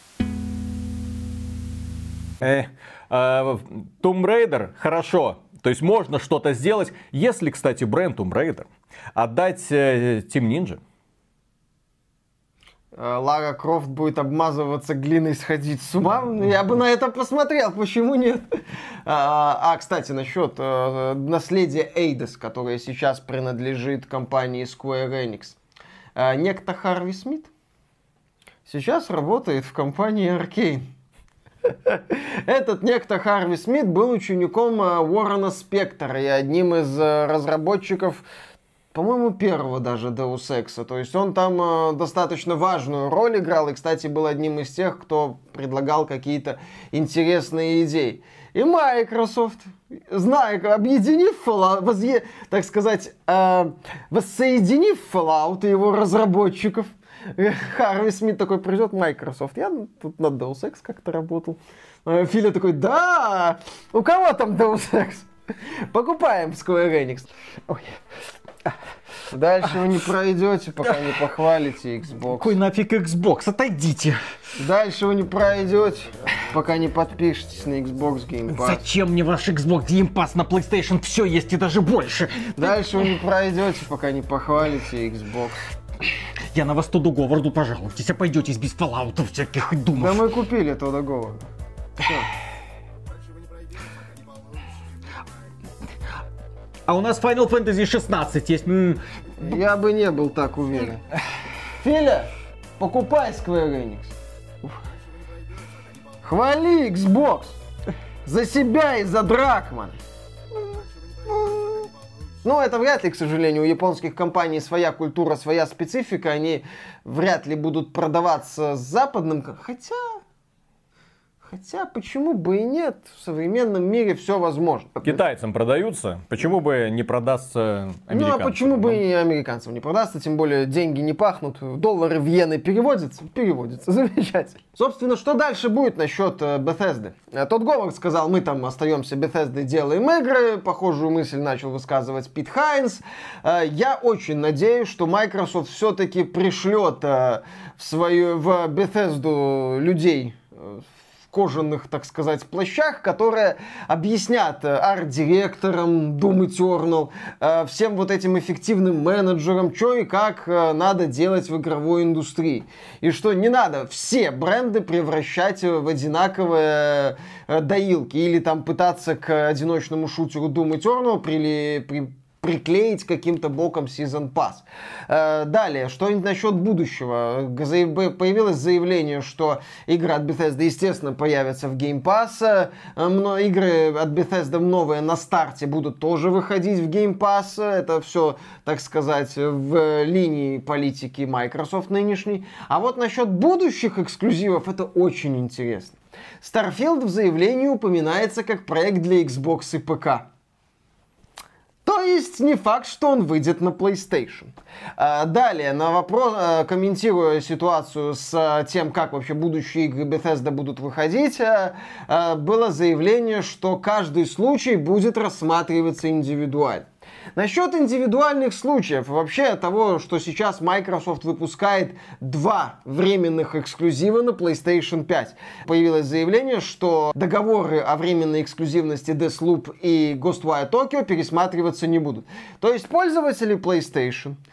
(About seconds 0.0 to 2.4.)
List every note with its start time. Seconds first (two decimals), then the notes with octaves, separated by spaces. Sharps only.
0.20 A1 E2 G#3 B3